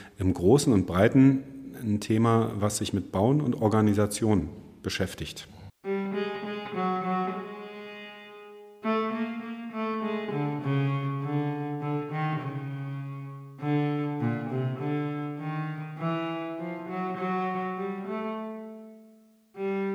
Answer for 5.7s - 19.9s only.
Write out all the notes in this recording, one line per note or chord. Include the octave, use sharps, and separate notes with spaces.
G3
G#3
G#3
F#3
F#3
G#3
A3
A#3
A#3
A3
G#3
D3
C#3
D3
D3
D#3
C#3
D3
A#2
C3
D3
D#3
E3
F3
F#3
F#3
G3
A3
G3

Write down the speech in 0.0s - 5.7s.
im Großen und Breiten ein Thema, was sich mit Bauen und Organisation beschäftigt.